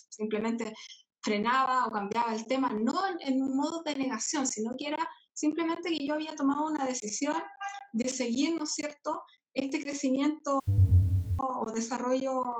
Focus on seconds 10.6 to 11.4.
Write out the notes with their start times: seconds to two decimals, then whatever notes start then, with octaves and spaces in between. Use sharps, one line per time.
10.67 G2
10.78 F#2
10.89 F2